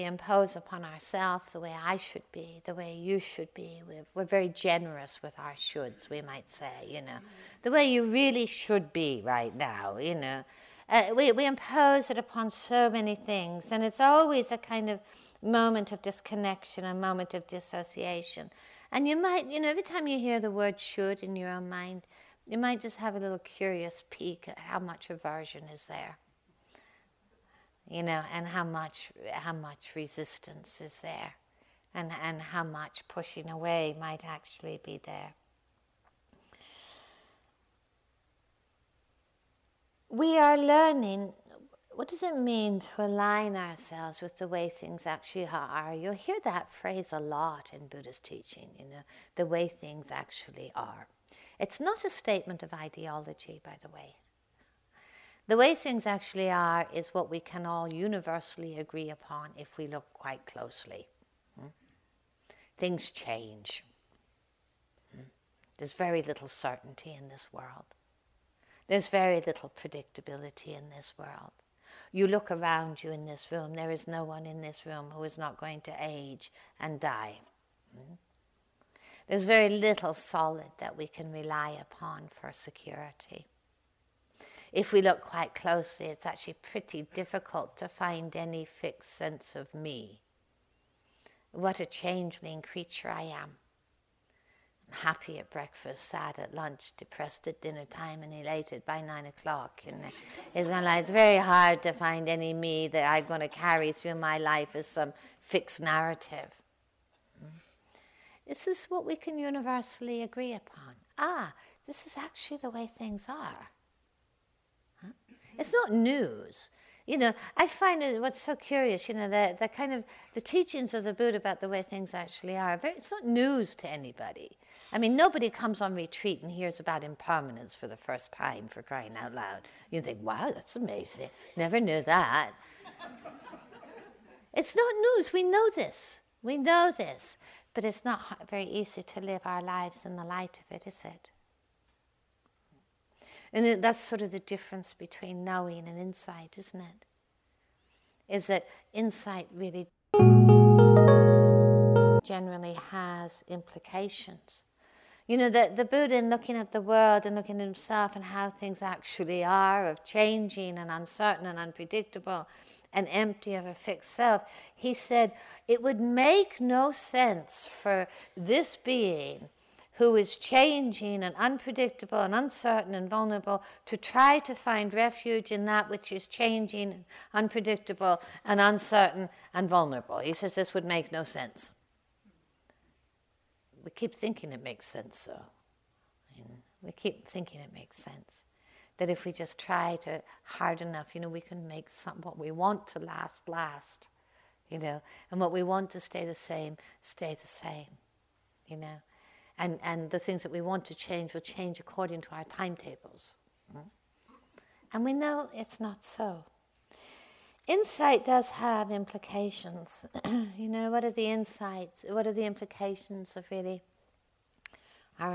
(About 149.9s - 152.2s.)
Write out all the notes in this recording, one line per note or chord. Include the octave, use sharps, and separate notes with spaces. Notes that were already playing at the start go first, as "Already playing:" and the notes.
G#4
A#2 G#3 F#4
G#4
A#4
D#5
C#5
A#4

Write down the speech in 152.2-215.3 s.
generally has implications. You know, the, the Buddha, in looking at the world and looking at himself and how things actually are, of changing and uncertain and unpredictable and empty of a fixed self, he said it would make no sense for this being who is changing and unpredictable and uncertain and vulnerable to try to find refuge in that which is changing, unpredictable, and uncertain and vulnerable. He says this would make no sense. We keep thinking it makes sense, though. we keep thinking it makes sense. That if we just try to hard enough, you know, we can make some what we want to last last, you know, and what we want to stay the same stay the same, you know and, and the things that we want to change will change according to our timetables. Mm. And we know it's not so. insight does have implications. you know, what are the insights? What are the implications of really our